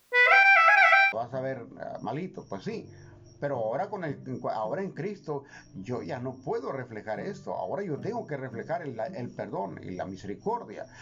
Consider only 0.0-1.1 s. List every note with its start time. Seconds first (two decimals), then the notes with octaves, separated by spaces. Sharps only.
0.14 B4
0.27 E5
0.32 G5
0.45 G5
0.57 E5
0.69 G#5
0.76 G5
0.84 E5
0.93 G5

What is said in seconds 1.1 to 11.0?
vas a ver ah, malito. Pues sí, pero ahora, con el, ahora en Cristo yo ya no puedo reflejar esto. Ahora yo tengo que reflejar el, el perdón y la misericordia.